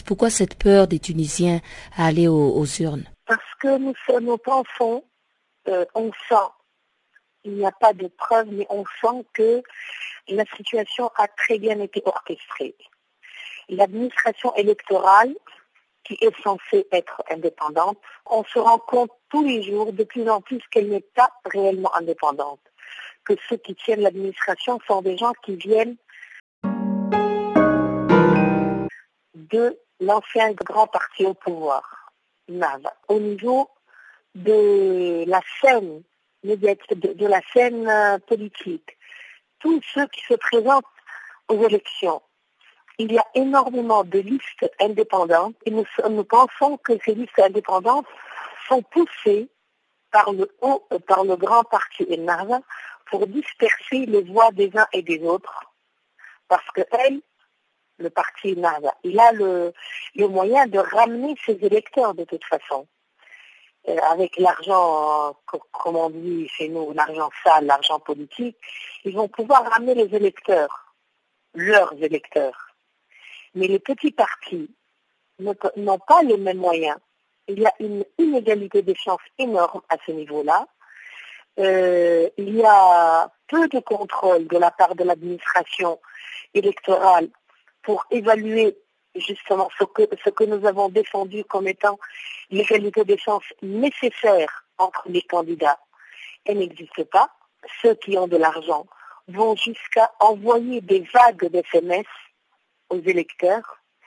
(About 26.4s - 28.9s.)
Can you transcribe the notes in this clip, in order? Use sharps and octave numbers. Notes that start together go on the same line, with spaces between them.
G3 A#3 C#4
G#4 G#5 E7
C2 D#4 C#5 F#6
E3 F3 G3 G4 A#4 B4
D#3 D#7